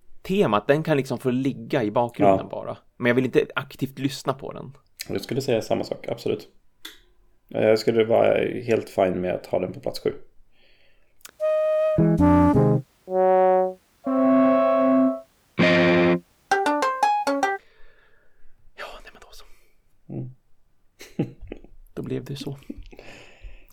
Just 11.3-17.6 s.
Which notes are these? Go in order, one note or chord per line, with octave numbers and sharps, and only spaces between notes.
D#5
E3 G#3
F2 D4
C3 D#3 G#3 C4
F#3
C4 C#5 E5
F3 A#3 C4 F4 D#5
G4
D4
C5
G#5
C#4
G4